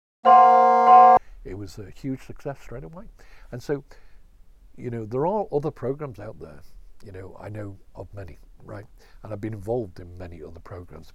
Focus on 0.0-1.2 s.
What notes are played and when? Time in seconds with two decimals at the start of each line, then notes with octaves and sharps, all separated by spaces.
0.25 A#3 C5 F#5 C6
0.87 C5 F#5 C6